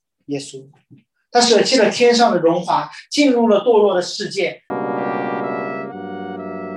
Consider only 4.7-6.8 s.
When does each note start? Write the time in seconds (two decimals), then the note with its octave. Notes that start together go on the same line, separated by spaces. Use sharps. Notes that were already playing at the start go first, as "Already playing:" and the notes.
Already playing: C#2 B2 G3 A#3 D4
4.95 G4
5.43 E5
5.90 G2 F#3 A#3 F#5
6.38 E5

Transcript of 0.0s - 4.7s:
耶稣，他舍弃了天上的荣华，进入了堕落的世界。